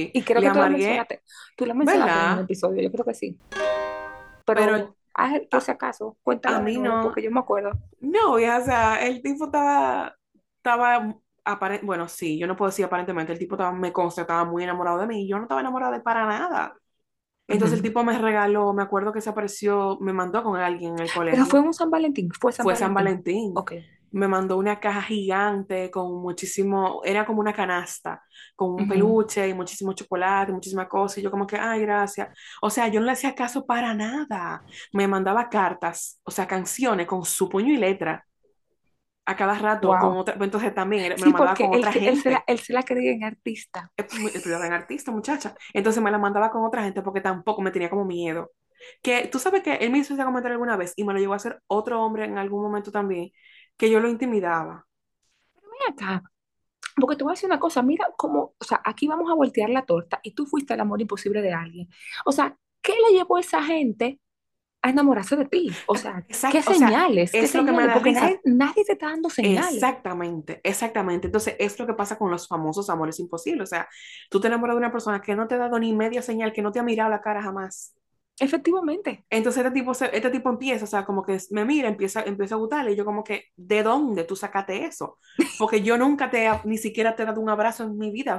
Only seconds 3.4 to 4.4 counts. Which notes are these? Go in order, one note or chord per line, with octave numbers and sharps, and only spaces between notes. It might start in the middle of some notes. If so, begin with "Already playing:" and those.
D#4 G4 C5 C#5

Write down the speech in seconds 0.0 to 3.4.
Sí, Y creo que tú amargué, mencionaste. Tú la mencionaste en un episodio, yo creo que sí.